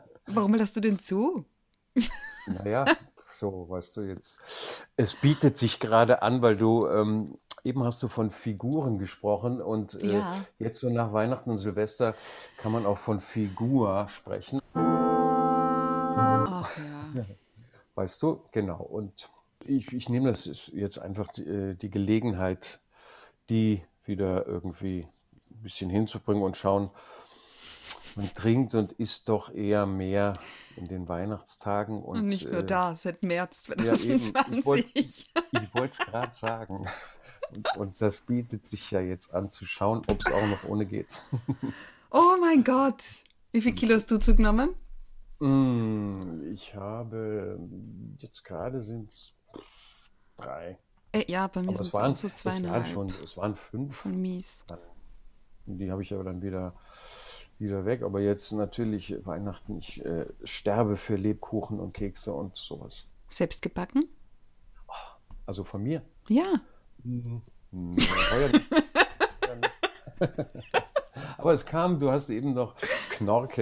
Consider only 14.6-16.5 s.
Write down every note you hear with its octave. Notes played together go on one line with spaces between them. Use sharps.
E3 B3 C4 E4 A4
A2 G3 C4 D4 A4